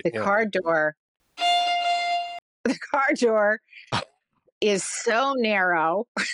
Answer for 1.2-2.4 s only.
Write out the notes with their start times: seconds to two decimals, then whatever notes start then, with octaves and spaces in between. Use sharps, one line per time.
1.39 F5
1.82 F5